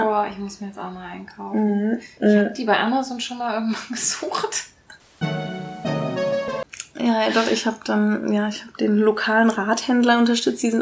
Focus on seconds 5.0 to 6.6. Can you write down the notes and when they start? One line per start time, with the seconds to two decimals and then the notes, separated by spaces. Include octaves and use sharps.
5.21 D#3 F#3 A3 F#5
5.85 C3 D#3 F#3 A3 D#5
6.16 C#5
6.32 C#5
6.48 A3 C5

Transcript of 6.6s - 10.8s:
Ja, ja, doch, ich habe dann, ja, ich habe den lokalen Radhändler unterstützt, die sind